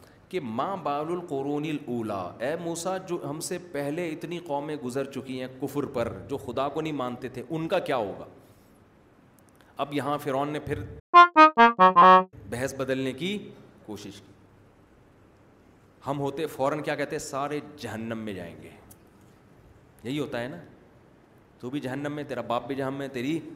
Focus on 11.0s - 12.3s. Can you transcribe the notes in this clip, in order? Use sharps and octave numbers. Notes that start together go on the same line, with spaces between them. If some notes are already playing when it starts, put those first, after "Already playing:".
F4
D#4
A#3
F#3
F3
F#3